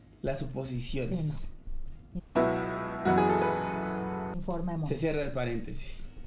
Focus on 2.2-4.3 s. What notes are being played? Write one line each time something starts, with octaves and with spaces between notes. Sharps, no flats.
C#2 B2 F#3 B3 E4
F#1 F#2 E3 B3 E4 F#4
G#4
A4
B4